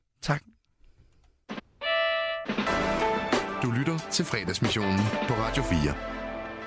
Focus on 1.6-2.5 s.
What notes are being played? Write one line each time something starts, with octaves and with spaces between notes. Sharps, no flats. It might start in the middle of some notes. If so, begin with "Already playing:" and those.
D5 E5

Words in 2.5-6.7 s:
Du lytter til fredagsmissionen på Radio 4.